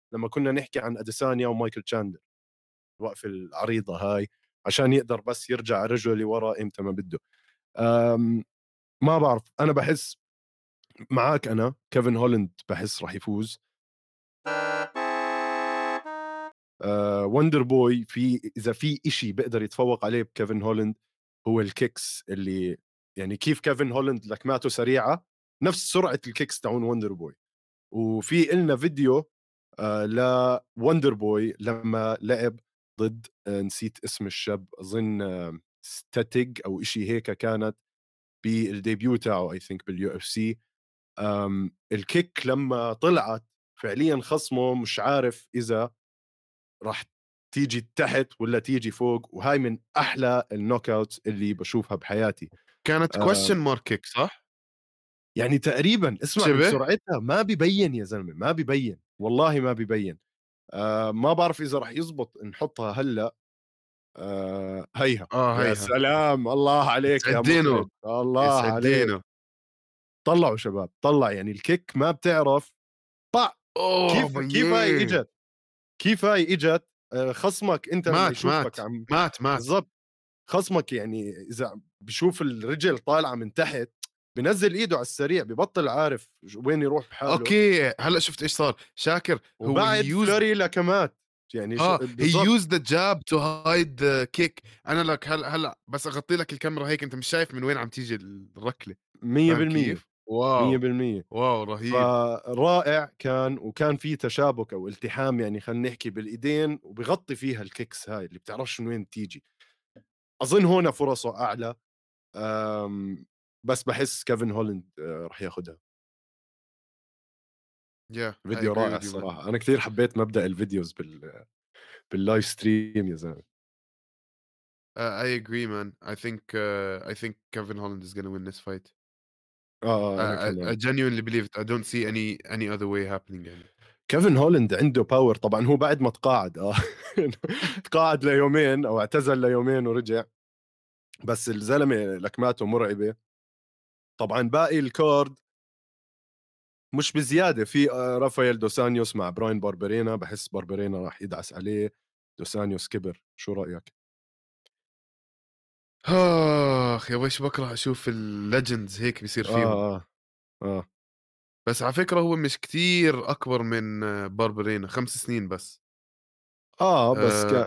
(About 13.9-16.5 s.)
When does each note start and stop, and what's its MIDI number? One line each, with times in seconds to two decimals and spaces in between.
14.46 14.83 51
14.46 14.83 62
14.46 14.83 71
14.46 14.83 79
14.46 14.83 88
14.46 14.83 89
14.96 15.96 60
14.96 15.96 64
14.96 15.96 68
14.96 15.96 81
14.96 15.96 85
16.05 16.47 63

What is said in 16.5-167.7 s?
آه Wonderboy في إذا في إشي بيقدر يتفوق عليه بكيفن هولند هو ال kicks اللي يعني كيف كيفن هولند لكماته سريعة نفس سرعة ال kicks تاعون Wonderboy وفي إلنا فيديو آه ل Wonderboy لما لعب ضد آه نسيت اسم الشاب أظن آه ستاتيج أو إشي هيك كانت بال debut تاعه I think بال UFC. ال kick لما طلعت فعليا خصمه مش عارف إذا راح تيجي تحت ولا تيجي فوق وهاي من أحلى ال knockout اللي بشوفها بحياتي. كانت question mark kick صح؟ يعني تقريبا اسمع سرعتها ما ببين يا زلمة ما ببين والله ما ببين آه ما بعرف إذا راح يزبط نحطها هلأ. آه هيها. آه هيها. يا سلام الله عليك يا الله عليك. طلعوا شباب طلع يعني الكيك ما بتعرف طع كيف كيف هاي إجت؟ كيف هاي إجت؟ آه، خصمك أنت مات مات عم مات مات. بالضبط. خصمك يعني إذا بشوف الرجل طالعة من تحت بنزل إيده على السريع ببطل عارف وين يروح بحاله okay هلأ شفت إيش صار؟ شاكر هو بعد فلوري لكمات. يعني آه He used the jab to hide the kick أنا لك هلا هلأ بس أغطي لك الكاميرا هيك أنت مش شايف من وين عم تيجي الركلة. 100% wow. 100% wow رهيب. فرائع كان وكان في تشابك أو التحام يعني خلينا نحكي بالإيدين وبغطي فيها ال kicks هاي اللي بتعرفش من وين تيجي. أظن هون فرصه أعلى. بس بحس كيفن هولند آه، راح ياخذها yeah, فيديو رائع الصراحة. أنا كثير حبيت مبدأ ال videos بال بال live stream يا زلمة. Uh, I agree, man. I think uh, I think Kevin Holland is to win this fight. آه I, I, I genuinely believe it. I don't see any any other way happening يعني. كيفن هولند عنده power طبعا هو بعد ما تقاعد آه. تقاعد ليومين أو اعتزل ليومين ورجع. بس الزلمة لكماته مرعبة. طبعا باقي ال card مش بزيادة. في آه، رافائيل دوسانيوس مع براين باربرينا. بحس باربرينا راح يدعس عليه. دوسانيوس كبر. شو رأيك؟ آخ يا ويش بكره أشوف ال legends هيك بيصير فيهم آه آه, آه. بس على فكرة هو مش كتير أكبر من باربرينا خمس سنين بس آه بس آه.